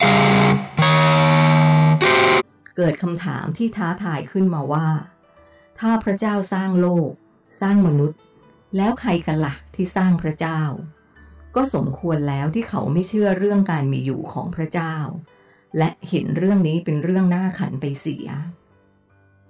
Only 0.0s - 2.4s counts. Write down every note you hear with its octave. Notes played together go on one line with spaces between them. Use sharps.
C#3 G3 G#4 F5
D#3 C#5
F#4 G4 C5